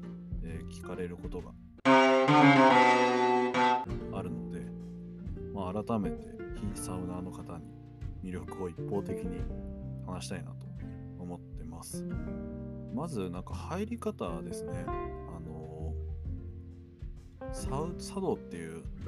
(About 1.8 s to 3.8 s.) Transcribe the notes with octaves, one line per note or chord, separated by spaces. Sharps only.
C3
D3
C#3
C3
B2
B2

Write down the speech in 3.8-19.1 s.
あるので、まあ、改めて非サウナーの方に魅力を一方的に話したいなと思ってますまずなんか入り方ですねサウ茶道っていう